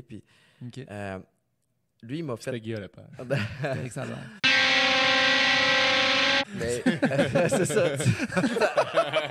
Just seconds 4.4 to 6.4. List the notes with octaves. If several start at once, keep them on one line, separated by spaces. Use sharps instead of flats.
C4 C#4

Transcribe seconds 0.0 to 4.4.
Puis euh, lui, il m'a C'était fait. Guillaume Lepage. Eric Salvaire.